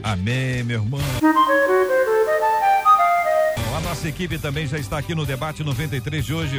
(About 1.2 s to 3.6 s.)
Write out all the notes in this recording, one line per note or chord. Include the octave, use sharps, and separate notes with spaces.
D#4
C6
C#5
F#4
C5
A4
D#5
A5
G5
D#6
F5
D#5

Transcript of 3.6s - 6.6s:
A nossa equipe também já está aqui no debate 93 de hoje.